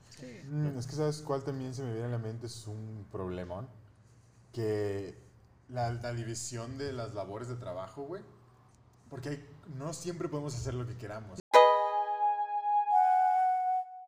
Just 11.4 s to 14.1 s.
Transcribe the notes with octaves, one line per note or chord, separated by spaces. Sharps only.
G#4 B4 D#5 G#5
F#5